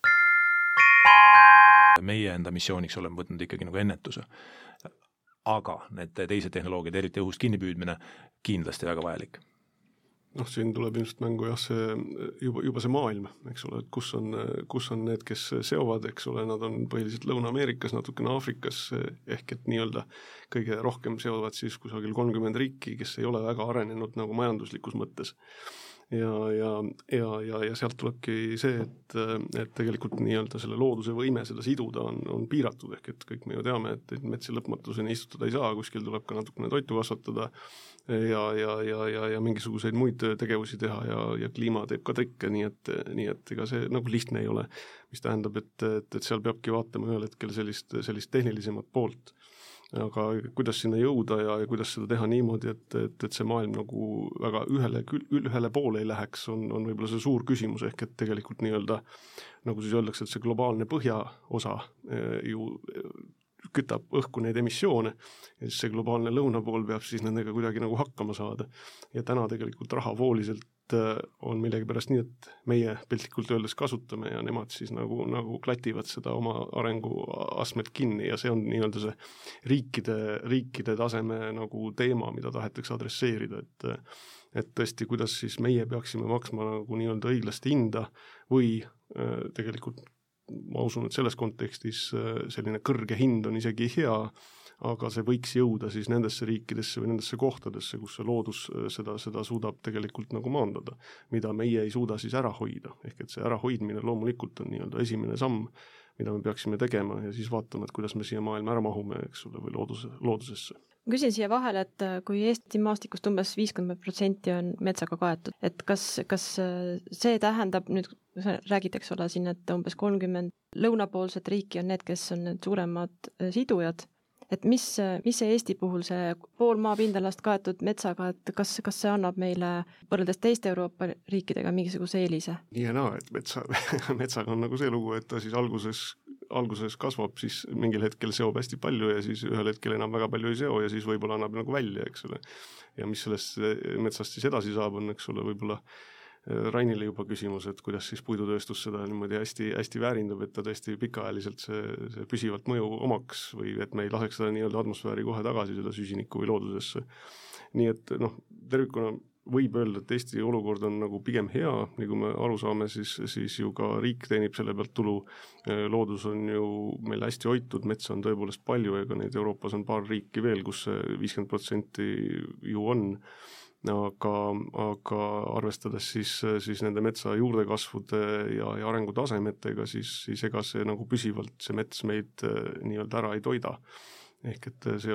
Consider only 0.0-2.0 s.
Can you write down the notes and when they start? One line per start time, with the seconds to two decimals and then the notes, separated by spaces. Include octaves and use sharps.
0.04 F6 A6 C7
0.77 C#6 A6 A#6 C7 D7 D#7
1.05 G#5 B5 C6 G#6 D#7 G7
1.34 G#5 G6 G#6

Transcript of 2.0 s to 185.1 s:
meie enda missiooniks oleme võtnud ikkagi nagu ennetuse. aga need teised tehnoloogiad, eriti õhust kinnipüüdmine, kindlasti väga vajalik noh, siin tuleb ilmselt mängu jah, see juba, juba see maailm, eks ole, et kus on, kus on need, kes seovad, eks ole, nad on põhiliselt Lõuna-Ameerikas, natukene Aafrikas, ehk et nii-öelda kõige rohkem seovad siis kusagil kolmkümmend riiki, kes ei ole väga arenenud nagu majanduslikus mõttes ja, ja, ja, ja, ja sealt tulebki see, et, et tegelikult nii-öelda selle looduse võime seda siduda on, on piiratud, ehk et kõik me ju teame, et, et metsi lõpmatuseni istutada ei saa, kuskil tuleb ka natukene toitu kasvatada ja, ja, ja, ja, ja mingisuguseid muid tegevusi teha ja, ja kliima teeb ka trikke, nii et, nii et ega see nagu lihtne ei ole. mis tähendab, et, et, et seal peabki vaatama ühel hetkel sellist, sellist tehnilisemat poolt aga kuidas sinna jõuda ja, ja kuidas seda teha niimoodi, et, et, et see maailm nagu väga ühele, ühele poole ei läheks, on, on võib-olla see suur küsimus, ehk et tegelikult nii-öelda nagu siis öeldakse, et see globaalne põhjaosa eh, ju kütab õhku neid emissioone ja siis see globaalne lõunapool peab siis nendega kuidagi nagu hakkama saada. ja täna tegelikult rahavooliselt Äh, on millegipärast nii, et meie piltlikult öeldes kasutame ja nemad siis nagu, nagu klativad seda oma arenguastmet kinni ja see on nii-öelda see riikide, riikide taseme nagu teema, mida tahetakse adresseerida, et et tõesti, kuidas siis meie peaksime maksma nagu nii-öelda õiglast hinda või äh, tegelikult ma usun, et selles kontekstis äh, selline kõrge hind on isegi hea, aga see võiks jõuda siis nendesse riikidesse või nendesse kohtadesse, kus see loodus äh, seda, seda suudab tegelikult nagu maandada, mida meie ei suuda siis ära hoida, ehk et see ärahoidmine loomulikult on nii-öelda esimene samm, mida me peaksime tegema ja siis vaatama, et kuidas me siia maailma ära mahume, eks ole, või looduse, loodusesse ma küsin siia vahele, et äh, kui Eesti maastikust umbes viiskümmend protsenti on metsaga kaetud, et kas, kas äh, see tähendab nüüd, räägid, eks ole, siin, et umbes kolmkümmend lõunapoolset riiki on need, kes on need suuremad sidujad, et mis, mis see Eesti puhul, see pool maapindalast kaetud metsaga, et kas, kas see annab meile võrreldes teiste Euroopa riikidega mingisuguse eelise? nii ja naa, et metsa, metsaga on nagu see lugu, et ta siis alguses, alguses kasvab, siis mingil hetkel seob hästi palju ja siis ühel hetkel enam väga palju ei seo ja siis võib-olla annab nagu välja, eks ole. ja mis sellest metsast siis edasi saab, on eks ole, võib-olla Rainile juba küsimus, et kuidas siis puidutööstus seda niimoodi hästi, hästi väärindab, et ta tõesti pikaajaliselt see, see püsivat mõju omaks või et me ei laseks seda nii-öelda atmosfääri kohe tagasi, seda süsinikku või loodusesse. nii et noh, tervikuna võib öelda, et Eesti olukord on nagu pigem hea, nagu me aru saame, siis, siis ju ka riik teenib selle pealt tulu, loodus on ju meil hästi hoitud, metsa on tõepoolest palju, ega neid Euroopas on paar riiki veel, kus see viiskümmend protsenti ju on aga, aga arvestades siis, siis nende metsa juurdekasvude ja, ja arengutasemetega, siis, siis ega see nagu püsivalt, see mets meid eh, nii-öelda ära ei toida. Ehk et see